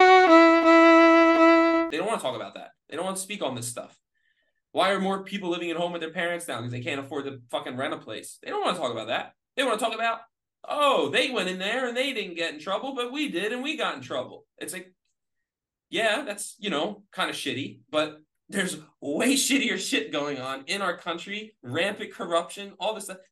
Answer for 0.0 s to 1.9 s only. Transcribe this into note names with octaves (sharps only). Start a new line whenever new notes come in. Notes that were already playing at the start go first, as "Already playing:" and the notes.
Already playing: F#4
E4
E4
E4